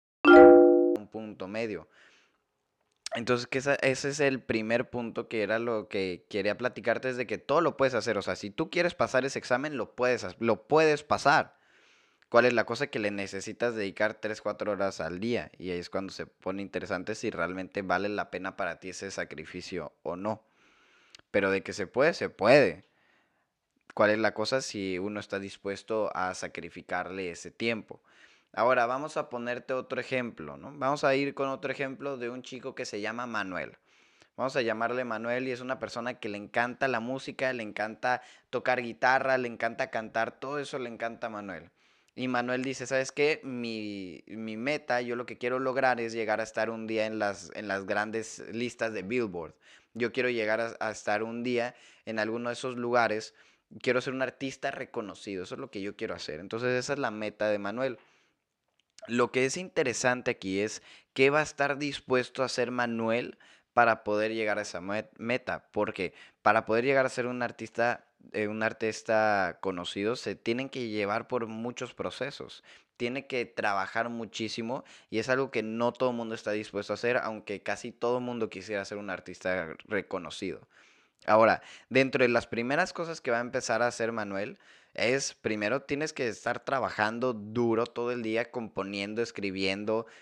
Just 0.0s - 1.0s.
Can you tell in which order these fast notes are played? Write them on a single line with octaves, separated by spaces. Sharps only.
D4 F4 G5 D#5 B4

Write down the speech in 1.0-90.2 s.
un punto medio. Entonces, que ese es el primer punto que era lo que quería platicarte, es de que todo lo puedes hacer. O sea, si tú quieres pasar ese examen, lo puedes, lo puedes pasar. ¿Cuál es la cosa que le necesitas dedicar 3, 4 horas al día? Y ahí es cuando se pone interesante si realmente vale la pena para ti ese sacrificio o no. Pero de que se puede, se puede. ¿Cuál es la cosa si uno está dispuesto a sacrificarle ese tiempo? Ahora vamos a ponerte otro ejemplo, ¿no? Vamos a ir con otro ejemplo de un chico que se llama Manuel. Vamos a llamarle Manuel y es una persona que le encanta la música, le encanta tocar guitarra, le encanta cantar, todo eso le encanta a Manuel. Y Manuel dice, ¿sabes qué? Mi, meta, yo lo que quiero lograr es llegar a estar un día en las, en las grandes listas de Billboard. Yo quiero llegar a, a estar un día en alguno de esos lugares. Quiero ser un artista reconocido. Eso es lo que yo quiero hacer. Entonces esa es la meta de Manuel. Lo que es interesante aquí es qué va a estar dispuesto a hacer Manuel para poder llegar a esa meta, porque para poder llegar a ser un artista, eh, un artista conocido, se tienen que llevar por muchos procesos, tiene que trabajar muchísimo y es algo que no todo el mundo está dispuesto a hacer, aunque casi todo el mundo quisiera ser un artista reconocido. Ahora, dentro de las primeras cosas que va a empezar a hacer Manuel, es primero tienes que estar trabajando duro todo el día, componiendo, escribiendo,